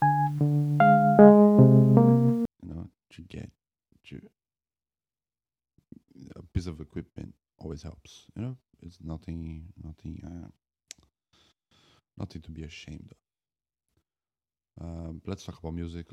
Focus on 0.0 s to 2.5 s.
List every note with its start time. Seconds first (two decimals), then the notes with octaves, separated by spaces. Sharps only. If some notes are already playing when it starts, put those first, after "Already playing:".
0.02 D3 G#5
0.41 D3
0.80 G#3 F5
1.19 G#3
1.59 C3
1.97 A#3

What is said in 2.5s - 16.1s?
you know, to get to a piece of equipment always helps. You know, it's nothing, nothing, uh, nothing to be ashamed of. Um, let's talk about music.